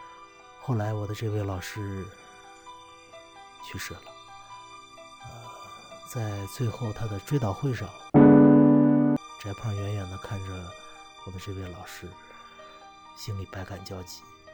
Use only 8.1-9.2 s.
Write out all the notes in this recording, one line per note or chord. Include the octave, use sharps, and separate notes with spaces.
D3 G#3 B3 D4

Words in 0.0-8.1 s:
后来我的这位老师去世了，呃，在最后他的追悼会上，